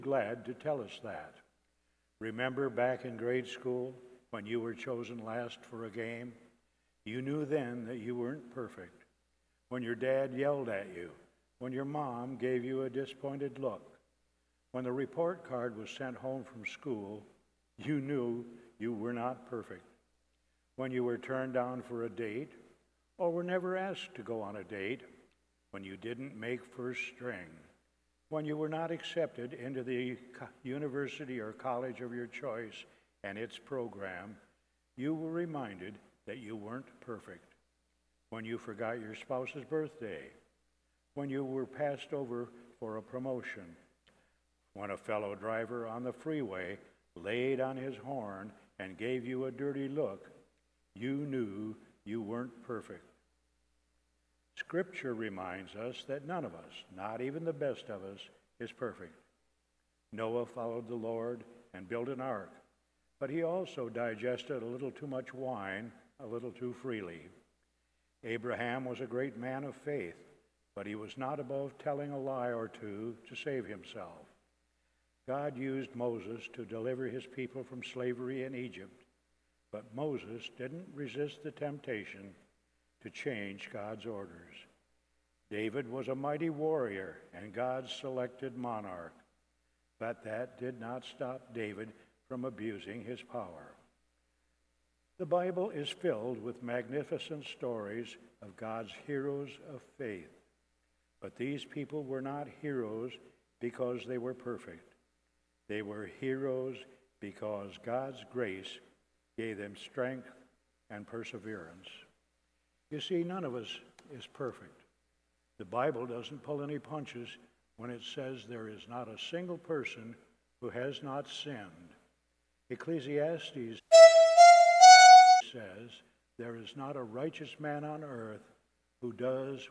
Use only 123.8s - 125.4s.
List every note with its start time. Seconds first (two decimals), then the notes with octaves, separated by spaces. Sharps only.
123.92 E5
124.37 F5
124.80 F#5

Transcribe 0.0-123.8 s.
glad to tell us that. Remember back in grade school when you were chosen last for a game? You knew then that you weren't perfect. When your dad yelled at you, when your mom gave you a disappointed look, when the report card was sent home from school, you knew you were not perfect when you were turned down for a date, or were never asked to go on a date, when you didn't make first string, when you were not accepted into the university or college of your choice and its program, you were reminded that you weren't perfect. When you forgot your spouse's birthday, when you were passed over for a promotion, when a fellow driver on the freeway laid on his horn and gave you a dirty look you knew you weren't perfect. Scripture reminds us that none of us, not even the best of us, is perfect. Noah followed the Lord and built an ark, but he also digested a little too much wine a little too freely. Abraham was a great man of faith, but he was not above telling a lie or two to save himself. God used Moses to deliver his people from slavery in Egypt but Moses didn't resist the temptation to change God's orders. David was a mighty warrior and God's selected monarch, but that did not stop David from abusing his power. The Bible is filled with magnificent stories of God's heroes of faith, but these people were not heroes because they were perfect. They were heroes because God's grace gave them strength and perseverance. You see, none of us is perfect. The Bible doesn't pull any punches when it says there is not a single person who has not sinned. Ecclesiastes